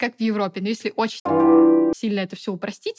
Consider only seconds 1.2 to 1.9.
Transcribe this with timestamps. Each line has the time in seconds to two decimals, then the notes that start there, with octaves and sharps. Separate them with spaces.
1.25 G2 E3 F4
1.40 G4